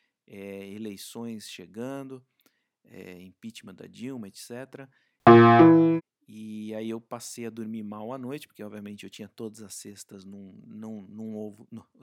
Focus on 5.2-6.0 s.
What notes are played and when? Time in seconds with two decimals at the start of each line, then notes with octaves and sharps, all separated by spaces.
5.27 A#2
5.59 E3